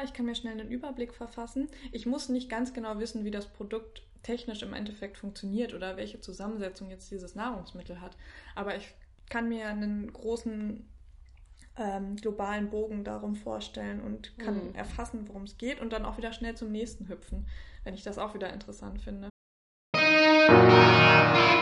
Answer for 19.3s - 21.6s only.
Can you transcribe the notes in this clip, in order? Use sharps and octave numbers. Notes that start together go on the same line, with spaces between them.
D#4 D#5
F#2 A#2 F#4
D#4 A#4
E4 F4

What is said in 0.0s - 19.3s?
Ich kann mir schnell einen Überblick verfassen. Ich muss nicht ganz genau wissen, wie das Produkt technisch im Endeffekt funktioniert oder welche Zusammensetzung jetzt dieses Nahrungsmittel hat. Aber ich kann mir einen großen ähm, globalen Bogen darum vorstellen und kann mhm. erfassen, worum es geht und dann auch wieder schnell zum nächsten hüpfen, wenn ich das auch wieder interessant finde.